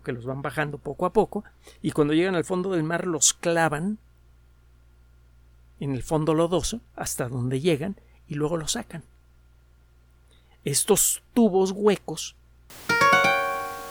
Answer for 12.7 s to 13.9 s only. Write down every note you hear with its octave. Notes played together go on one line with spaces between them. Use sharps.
A#4
C#5
F#5
G5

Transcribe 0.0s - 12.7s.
que los van bajando poco a poco y cuando llegan al fondo del mar los clavan en el fondo lodoso hasta donde llegan y luego los sacan. Estos tubos huecos